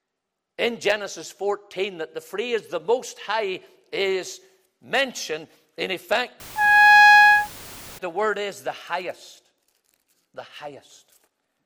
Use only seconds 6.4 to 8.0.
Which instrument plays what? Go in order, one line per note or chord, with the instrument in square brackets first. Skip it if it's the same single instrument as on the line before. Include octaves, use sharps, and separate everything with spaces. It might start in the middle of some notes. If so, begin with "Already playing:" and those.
[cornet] G#5